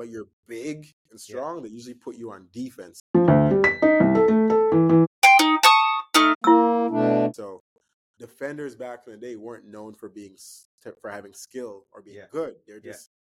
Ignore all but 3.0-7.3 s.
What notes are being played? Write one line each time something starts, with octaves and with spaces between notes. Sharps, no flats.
F3
D2
G3
B6
D#4
C2
A4
A3
A4
E3
E3
G5 C6
D#4
A5 C#6 D#6
A3 D#4 F6
A#3 E4 E6
B2 A3 D4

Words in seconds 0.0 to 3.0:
but you're big and strong, yeah. they usually put you on defense.